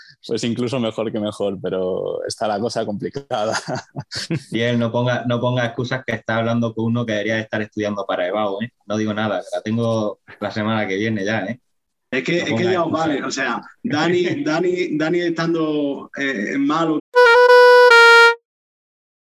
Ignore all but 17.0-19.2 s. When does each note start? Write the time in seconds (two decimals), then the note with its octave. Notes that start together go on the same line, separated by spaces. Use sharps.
17.16 B4
17.26 A#4
17.35 B4
17.48 B4
17.90 A#4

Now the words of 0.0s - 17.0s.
pues incluso mejor que mejor, pero está la cosa complicada. Y él no ponga, no ponga excusas que está hablando con uno que debería estar estudiando para EBAU, ¿eh? No digo nada, la tengo la semana que viene ya, ¿eh? Es que, es que ya os vale, o sea, Dani, Dani, Dani estando eh, malo,